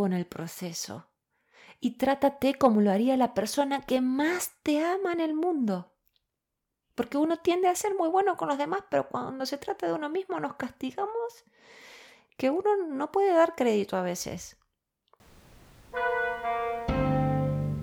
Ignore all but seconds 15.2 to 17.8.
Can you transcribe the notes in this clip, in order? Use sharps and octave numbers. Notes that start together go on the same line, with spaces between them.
A#3 B4
A#3
G1 D2 C4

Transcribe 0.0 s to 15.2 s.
en el proceso y trátate como lo haría la persona que más te ama en el mundo. Porque uno tiende a ser muy bueno con los demás, pero cuando se trata de uno mismo nos castigamos que uno no puede dar crédito a veces.